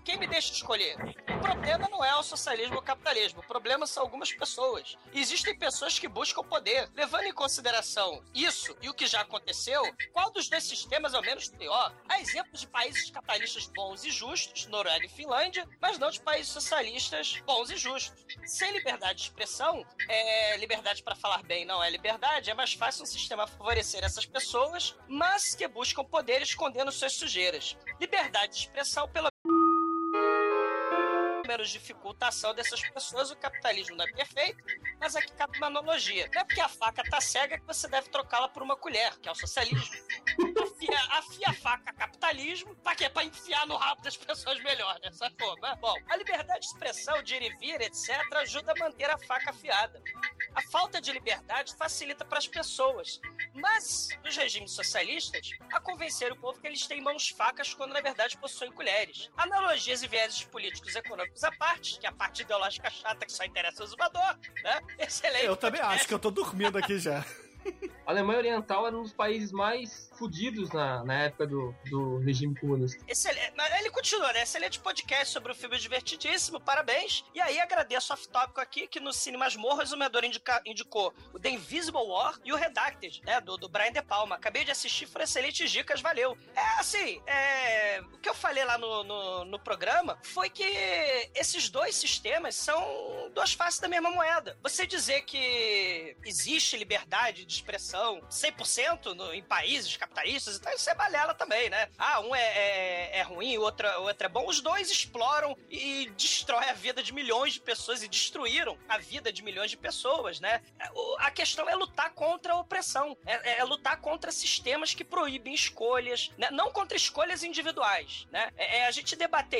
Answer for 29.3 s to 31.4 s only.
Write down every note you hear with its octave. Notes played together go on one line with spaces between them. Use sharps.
E4 D#6
G#4 A#4 D#5 C#6
A4 C5 C#5
F4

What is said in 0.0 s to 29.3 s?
quem me deixa escolher? O problema não é o socialismo ou o capitalismo, o problema são algumas pessoas. Existem pessoas que buscam poder. Levando em consideração isso e o que já aconteceu, qual dos dois sistemas é o menos pior? Há exemplos de países capitalistas bons e justos, Noruega e Finlândia, mas não de países socialistas bons e justos. Sem liberdade de expressão, é liberdade para falar bem não é liberdade, é mais fácil um sistema favorecer essas pessoas, mas que buscam poder escondendo suas sujeiras. Liberdade de expressão, pelo